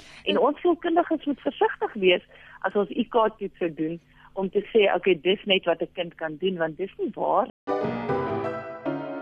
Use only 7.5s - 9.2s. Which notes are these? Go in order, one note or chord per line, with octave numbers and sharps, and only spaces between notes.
D4 G4 B4 D5 D#5 F#5
B1 A#3 G#4
F#1 C3 G4 B4 B5 D6
A1 E4 G4
B4 E5 E6 G6
D3 C#4 D#4 F4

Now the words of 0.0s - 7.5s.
En ons sielkundiges moet versigtig wees as ons IQ-toets doen om te sê okay dis net wat 'n kind kan doen want dis nie waar